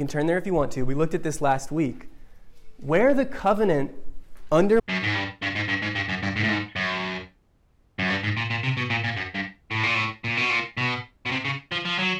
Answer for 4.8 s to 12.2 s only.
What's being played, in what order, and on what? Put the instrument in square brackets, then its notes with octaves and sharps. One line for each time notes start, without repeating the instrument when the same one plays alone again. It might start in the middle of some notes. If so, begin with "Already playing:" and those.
[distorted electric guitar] F#2
G#2
G2
G2
G#2
G2
G#2
G2
F#2
G2
G#2
A2
G#2
F#2
F#2
G2
G#2
A#2
A#2
C3
B2
A#2
A#2
F#2
G2
A2
A#2
A2
A#2
B2
A#2
B2
B2
C3
C#3
F3
F3
F#3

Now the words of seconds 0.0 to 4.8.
can turn there if you want to. We looked at this last week. Where the covenant under